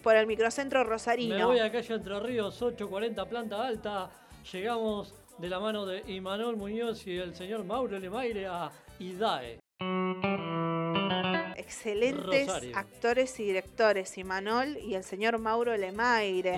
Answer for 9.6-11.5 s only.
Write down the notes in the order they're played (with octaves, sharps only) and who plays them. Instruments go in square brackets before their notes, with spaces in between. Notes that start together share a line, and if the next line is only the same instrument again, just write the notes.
[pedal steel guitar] F#3
G3
E3
G3
F#3
F#3
E4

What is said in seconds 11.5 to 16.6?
Excelentes Rosario. actores y directores, Imanol y el señor Mauro Lemaire.